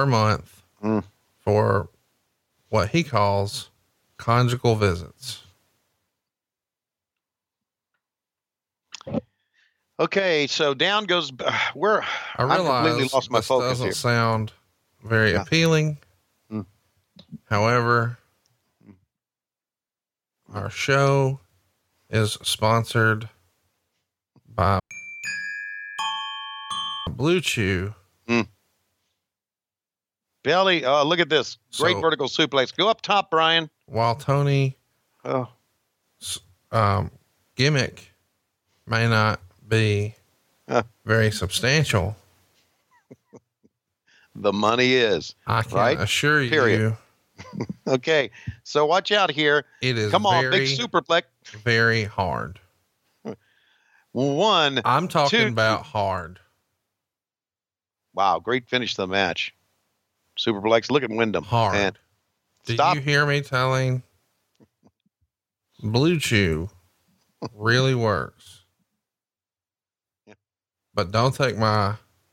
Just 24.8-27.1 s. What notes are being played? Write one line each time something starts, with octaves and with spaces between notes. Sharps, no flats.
D7
G#6 A6 D#7
A5 C#6 D#7 G7
C#6 D6 G7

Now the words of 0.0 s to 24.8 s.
month Hmm. for what he calls conjugal visits. Okay, so down goes. Where I realize completely lost my this focus doesn't here. sound very Yeah. appealing. Hmm. However, our show is sponsored by